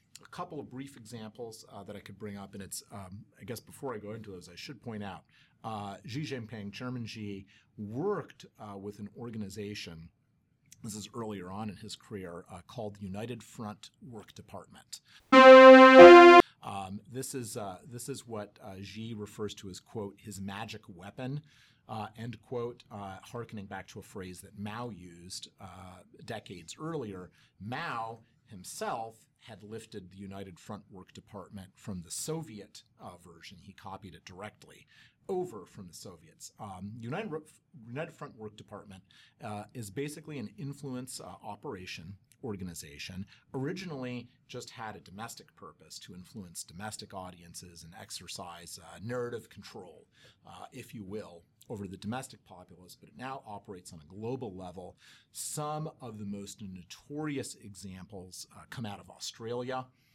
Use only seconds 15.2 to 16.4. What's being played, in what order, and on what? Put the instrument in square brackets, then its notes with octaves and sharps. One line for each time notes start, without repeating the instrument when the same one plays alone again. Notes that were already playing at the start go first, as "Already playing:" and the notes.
[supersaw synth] C4
F4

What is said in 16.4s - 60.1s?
Um, this is uh, this is what uh, Xi refers to as quote his magic weapon. Uh, end quote, uh, harkening back to a phrase that Mao used uh, decades earlier. Mao himself had lifted the United Front Work Department from the Soviet uh, version. He copied it directly over from the Soviets. Um, United, United Front Work Department uh, is basically an influence uh, operation organization originally just had a domestic purpose to influence domestic audiences and exercise uh, narrative control, uh, if you will, over the domestic populace, but it now operates on a global level. Some of the most notorious examples uh, come out of Australia.